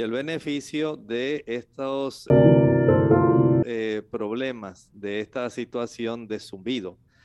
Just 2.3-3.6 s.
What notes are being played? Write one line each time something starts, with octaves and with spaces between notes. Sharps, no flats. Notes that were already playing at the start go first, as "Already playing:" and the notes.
Already playing: D2 C3 A#4 D5
E3
D2
D2 A4 C5
D2 F4 A4
C3